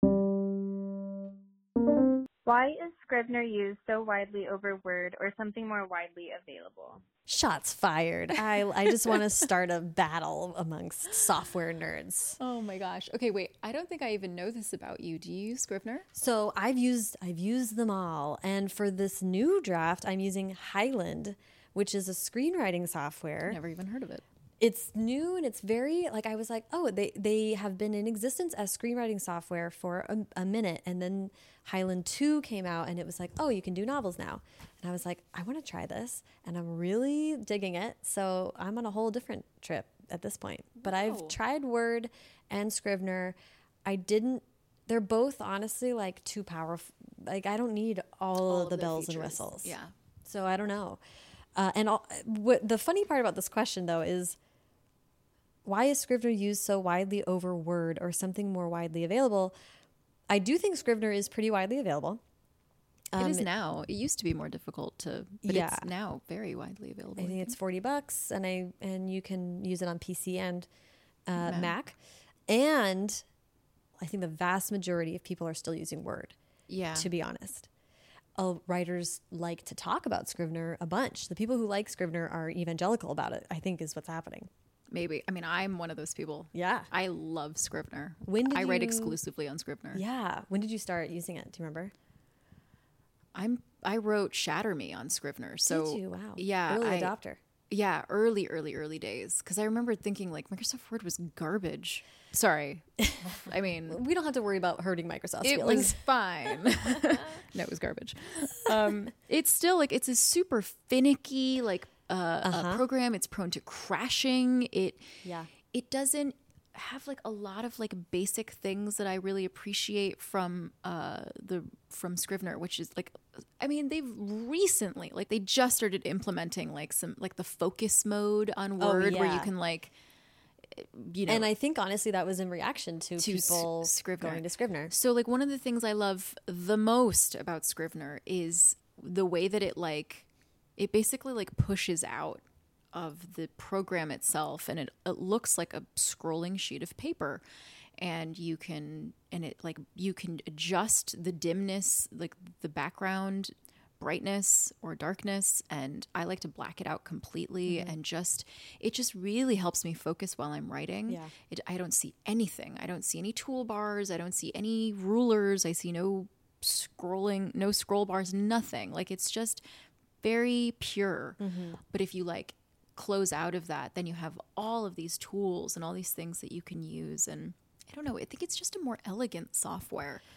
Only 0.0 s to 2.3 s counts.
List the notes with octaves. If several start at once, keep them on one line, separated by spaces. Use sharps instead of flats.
G3
A#3
D4
C4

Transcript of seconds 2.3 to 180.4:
Why is Scrivener used so widely over Word or something more widely available? Shots fired. I I just want to start a battle amongst software nerds. oh my gosh okay wait i don't think i even know this about you do you use scrivener So I've used I've used them all, and for this new draft, I'm using Highland, which is a screenwriting software. never even heard of it It's new and it's very like I was like, oh, they they have been in existence as screenwriting software for a, a minute, and then Highland Two came out, and it was like, oh, you can do novels now, and I was like, I want to try this, and I'm really digging it. So I'm on a whole different trip at this point. But I've tried Word and Scrivener. I didn't. They're both honestly like too powerful. Like I don't need all, All of the, the bells and whistles. Yeah. So I don't know. Uh, and all, the funny part about this question though is why is Scrivener used so widely over Word or something more widely available? I do think Scrivener is pretty widely available. it is Um, now. It used to be more difficult to, but Yeah. it's now very widely available. I think it's forty bucks, and I and you can use it on PC and uh, Mac. Mac. and I think the vast majority of people are still using Word. Yeah. to be honest, uh, writers like to talk about Scrivener a bunch. The people who like Scrivener are evangelical about it. I think is what's happening. Maybe. I mean, I'm one of those people. Yeah. I love Scrivener. When did I write you- exclusively on Scrivener. Yeah. When did you start using it? Do you remember? I'm I wrote Shatter Me on Scrivener. So? Wow. Yeah. Early I- adopter. Yeah, early, early, early days. Because I remember thinking like Microsoft Word was garbage. Sorry. I mean, We don't have to worry about hurting Microsoft's it feelings. was fine. no, it was garbage. Um, it's still like it's a super finicky like uh, uh program. It's prone to crashing. It Yeah. It doesn't have like a lot of like basic things that I really appreciate from uh the from Scrivener, which is like I mean they've recently like they just started implementing like some like the focus mode on Oh, Word where you can like you know and I think honestly that was in reaction to, to S- people Scrivener. going to Scrivener. So like one of the things I love the most about Scrivener is the way that it like it basically like pushes out of the program itself and it, it looks like a scrolling sheet of paper and you can and it like you can adjust the dimness like the background brightness or darkness and I like to black it out completely mm-hmm. and just it just really helps me focus while I'm writing. Yeah. It, I don't see anything. I don't see any toolbars. I don't see any rulers. I see no scrolling, no scroll bars, nothing. Like it's just very pure. Mm-hmm. But if you like close out of that, then you have all of these tools and all these things that you can use. And I don't know, I think it's just a more elegant software.